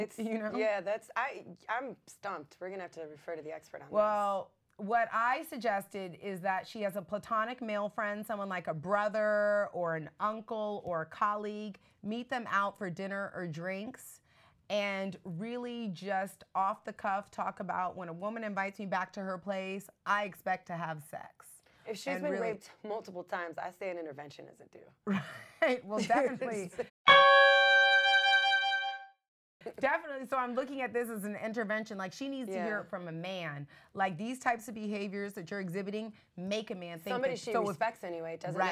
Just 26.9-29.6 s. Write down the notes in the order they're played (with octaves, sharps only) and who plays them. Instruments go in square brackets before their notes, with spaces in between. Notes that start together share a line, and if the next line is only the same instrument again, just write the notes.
[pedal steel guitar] C#5 C#6 [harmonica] G5